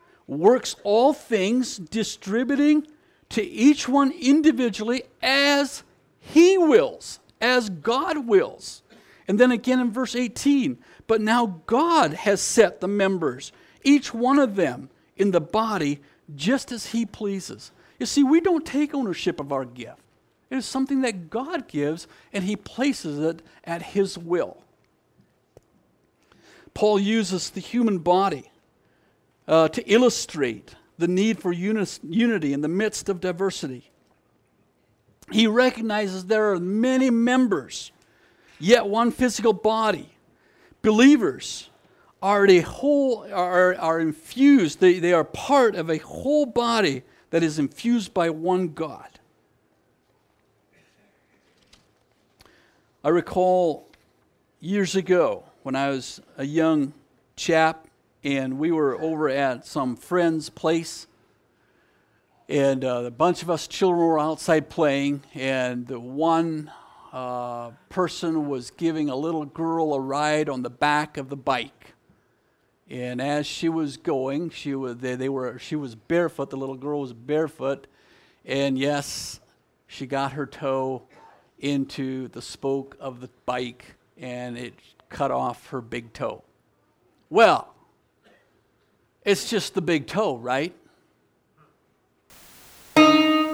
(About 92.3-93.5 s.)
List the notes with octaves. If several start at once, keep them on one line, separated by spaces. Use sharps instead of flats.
D#4